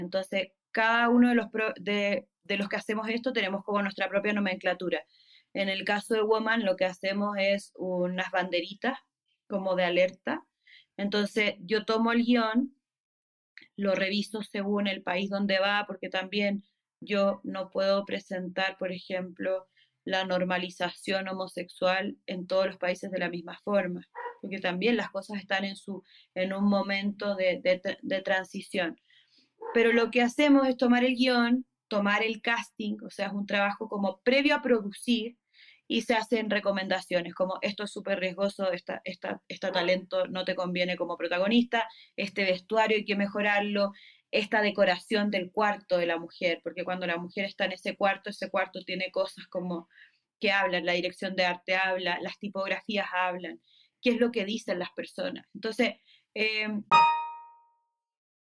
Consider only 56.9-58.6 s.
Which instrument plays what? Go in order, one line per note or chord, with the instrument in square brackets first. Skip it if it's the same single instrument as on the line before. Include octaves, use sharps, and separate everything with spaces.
[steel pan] A#5 D#6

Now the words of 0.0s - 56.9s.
Entonces, cada uno de los, de, de los que hacemos esto tenemos como nuestra propia nomenclatura. En el caso de Woman, lo que hacemos es unas banderitas como de alerta. Entonces, yo tomo el guion, lo reviso según el país donde va, porque también yo no puedo presentar, por ejemplo, la normalización homosexual en todos los países de la misma forma, porque también las cosas están en, su, en un momento de, de, transición. Pero lo que hacemos es tomar el guion, tomar el casting, o sea, es un trabajo como previo a producir y se hacen recomendaciones como esto es súper riesgoso, esta, esta, este talento no te conviene como protagonista, este vestuario hay que mejorarlo, esta decoración del cuarto de la mujer, porque cuando la mujer está en ese cuarto, ese cuarto tiene cosas como que hablan, la dirección de arte habla, las tipografías hablan, qué es lo que dicen las personas. Entonces, eh,